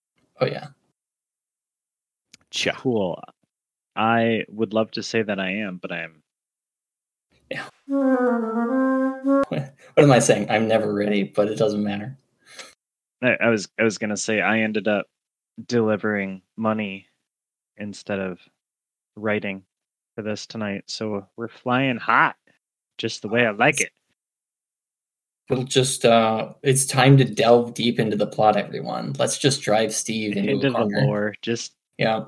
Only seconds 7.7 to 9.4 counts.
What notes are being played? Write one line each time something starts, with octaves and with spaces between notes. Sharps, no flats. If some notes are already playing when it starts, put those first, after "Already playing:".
C#4
C4
B3
A#3
A3
A#3
C4
C#4